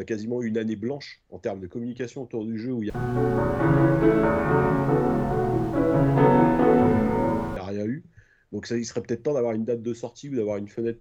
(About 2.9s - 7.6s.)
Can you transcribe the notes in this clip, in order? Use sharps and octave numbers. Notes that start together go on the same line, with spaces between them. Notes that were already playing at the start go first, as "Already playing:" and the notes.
B2
A3 C#4 F#4
E2
C#3 E3 C#4
E3
A3 E4
E2
C#3 F#3 A3 F#4
C#3
E3 B3 F#4 A4
C#2
B2 A3 F#4
E3
C#4 E4 B4
C#3
F#3 B3 A4
E3
B3 F#4 A4
A2
F#3 B3
E2